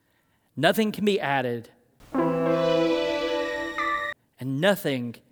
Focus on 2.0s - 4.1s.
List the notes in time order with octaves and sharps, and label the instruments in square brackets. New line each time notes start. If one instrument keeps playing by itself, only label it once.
[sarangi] E3 [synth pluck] C4 E4
[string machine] E4 B4 [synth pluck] C5
[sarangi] D4
[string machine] A#6
[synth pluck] D6 A6 B6